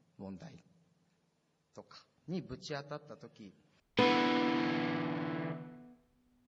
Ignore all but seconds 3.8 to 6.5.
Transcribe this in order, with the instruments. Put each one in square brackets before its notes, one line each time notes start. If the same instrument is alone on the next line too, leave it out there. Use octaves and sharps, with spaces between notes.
[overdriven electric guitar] D3 E3 [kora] B3